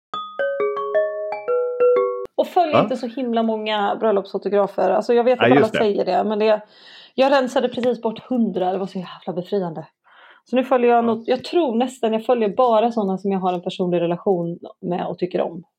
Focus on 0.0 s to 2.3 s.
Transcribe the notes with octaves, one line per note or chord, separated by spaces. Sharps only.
D#6
C#5
G#4
C#6
D#5
G#5
B4
B4
G4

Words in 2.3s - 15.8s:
Och följ ja. inte så himla många bröllopsfotografer. Alltså jag vet att ja, alla det. säger det men det, jag rensade precis bort hundra, det var så jävla befriande. Så nu följer jag något, jag tror nästan jag följer bara sådana som jag har en personlig relation med och tycker om.